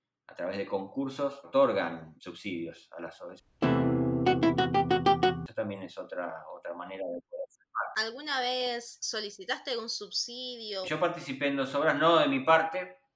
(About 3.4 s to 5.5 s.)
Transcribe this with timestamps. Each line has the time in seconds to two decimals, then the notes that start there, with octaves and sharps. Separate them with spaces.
3.62 E2 C3 E3 A3 E4
4.26 F#4
4.43 E4
4.58 F#4
4.74 G4
4.91 F#4
5.06 G4
5.23 F#4